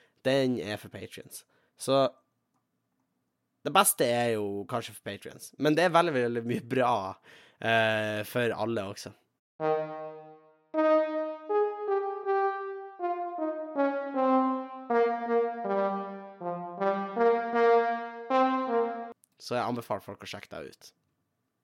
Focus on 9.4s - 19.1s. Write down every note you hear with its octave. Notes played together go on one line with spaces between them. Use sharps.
D#3
D#4
G#4
G4
G4
F4
D#4
C#4
C4
A#3
A#3
G3
F3
G3
A#3
A#3
C4
A#3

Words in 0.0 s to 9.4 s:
den er for patrients. Så det beste er jo kanskje for patrients, Men det er veldig, veldig mye bra uh, for alle også.